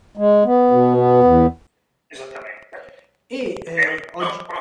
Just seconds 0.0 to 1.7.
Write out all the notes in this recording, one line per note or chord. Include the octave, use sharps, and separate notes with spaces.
G#3
B3
B2
B3
E2